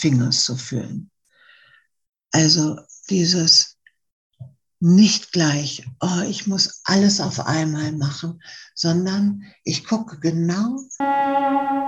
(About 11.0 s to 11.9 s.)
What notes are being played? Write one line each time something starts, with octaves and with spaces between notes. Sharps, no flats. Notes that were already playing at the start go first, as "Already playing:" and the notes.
Already playing: C#4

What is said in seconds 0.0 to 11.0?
Fingers zu fühlen. Also dieses nicht gleich, oh, ich muss alles auf einmal machen, sondern ich gucke genau,